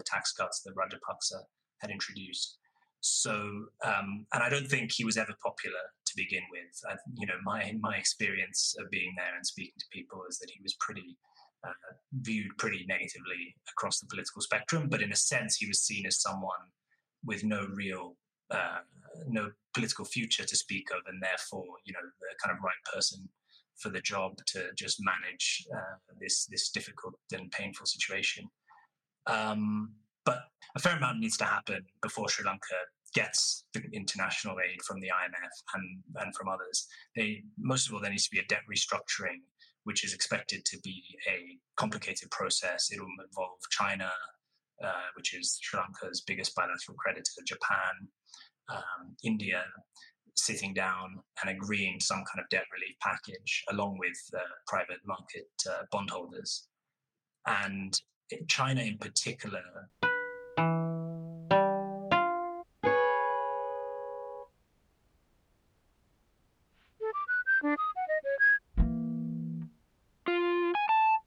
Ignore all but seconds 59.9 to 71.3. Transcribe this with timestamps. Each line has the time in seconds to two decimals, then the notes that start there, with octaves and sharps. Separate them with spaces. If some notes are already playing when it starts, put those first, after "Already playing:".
60.03 B4
60.57 E3
61.51 G3
62.11 F4
62.83 G#4 B4 C#5
67.01 A4
67.14 D6
67.28 F#6
67.46 G6
67.62 D4
67.78 D#6
67.96 F#5
68.08 D#5
68.24 C#5
68.39 G#6
68.77 E3 A#3
70.28 F4
70.75 G#5
70.89 A5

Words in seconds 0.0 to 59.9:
the tax cuts that Rajapaksa had introduced. So, um, and I don't think he was ever popular to begin with. I, you know, my my experience of being there and speaking to people is that he was pretty uh, viewed pretty negatively across the political spectrum. But in a sense, he was seen as someone with no real uh, no political future to speak of, and therefore, you know, the kind of right person for the job to just manage uh, this this difficult and painful situation. Um, but a fair amount needs to happen before Sri Lanka gets the international aid from the IMF and, and from others. They most of all there needs to be a debt restructuring, which is expected to be a complicated process. It will involve China, uh, which is Sri Lanka's biggest bilateral creditor, Japan, um, India, sitting down and agreeing some kind of debt relief package along with uh, private market uh, bondholders. And China, in particular,